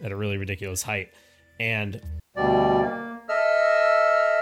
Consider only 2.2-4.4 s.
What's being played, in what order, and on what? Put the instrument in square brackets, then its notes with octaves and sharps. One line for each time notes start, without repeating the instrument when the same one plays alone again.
[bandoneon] D2 B2 G3 D5
A#3
A4 D#5 E5 E6 F6